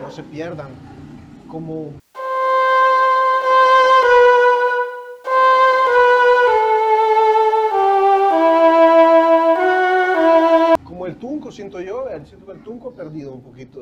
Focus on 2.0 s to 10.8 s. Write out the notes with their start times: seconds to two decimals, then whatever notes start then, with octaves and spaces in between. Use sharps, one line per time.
2.22 C5
3.45 C5
4.06 B4
5.29 C5
5.90 B4
6.52 A4
7.74 G4
8.36 E4
9.59 F#4
10.20 E4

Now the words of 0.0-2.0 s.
no se pierdan. Como,